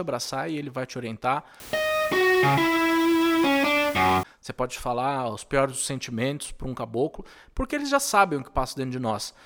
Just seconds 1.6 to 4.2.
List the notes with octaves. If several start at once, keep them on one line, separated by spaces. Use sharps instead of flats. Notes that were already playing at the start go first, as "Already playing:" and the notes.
D#5
F#4
C#3
E4
C#4
D4
F#2